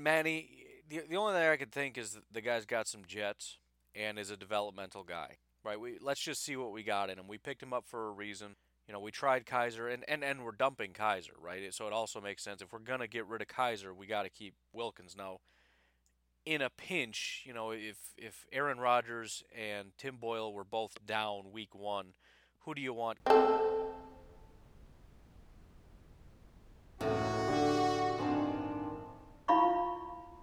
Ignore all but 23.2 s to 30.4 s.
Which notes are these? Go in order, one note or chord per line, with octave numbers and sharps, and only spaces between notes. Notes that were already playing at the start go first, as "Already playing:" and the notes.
C4 A4
C#2 F#2 A2 E3 F#4
D3 G4
G2 D#3 C4 D4 G#5 C6
E4 F4 F5 B5 C#6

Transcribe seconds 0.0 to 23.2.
Manny, the, the only thing I could think is the guy's got some jets and is a developmental guy, right? We let's just see what we got in him. We picked him up for a reason. You know, we tried Kizer, and, and, and we're dumping Kizer, right? So it also makes sense. If we're to get rid of Kizer, we got to keep Wilkins. Now, in a pinch, you know, if, if Aaron Rodgers and Tim Boyle were both down week one, who do you want,